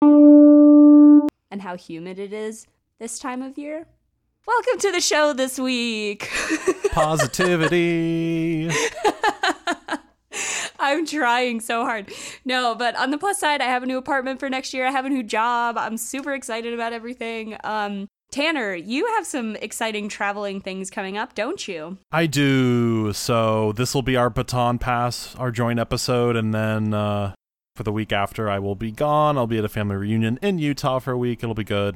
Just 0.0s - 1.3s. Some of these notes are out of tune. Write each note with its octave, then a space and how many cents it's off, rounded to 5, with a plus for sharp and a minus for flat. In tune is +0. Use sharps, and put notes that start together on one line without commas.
D4 +5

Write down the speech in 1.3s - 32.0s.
And how humid it is this time of year? Welcome to the show this week. Positivity. I'm trying so hard. No, but on the plus side, I have a new apartment for next year. I have a new job. I'm super excited about everything. Um, Tanner, you have some exciting traveling things coming up, don't you? I do. So this will be our baton pass, our joint episode, and then uh, for the week after, I will be gone. I'll be at a family reunion in Utah for a week. It'll be good.